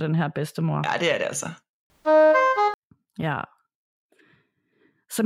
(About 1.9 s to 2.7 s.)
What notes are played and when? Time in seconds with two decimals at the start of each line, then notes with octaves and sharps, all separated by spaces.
2.06 D#4
2.34 C5
2.57 G#4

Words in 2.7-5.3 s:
Ja. Som